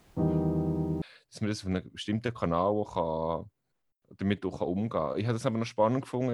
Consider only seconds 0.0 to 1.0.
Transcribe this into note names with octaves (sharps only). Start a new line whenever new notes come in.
E2 D#3 G3 D#4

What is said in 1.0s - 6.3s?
dass man das auf einem bestimmten Kanal auch kann, damit auch umgehen kann. Ich habe das aber noch spannend gefunden.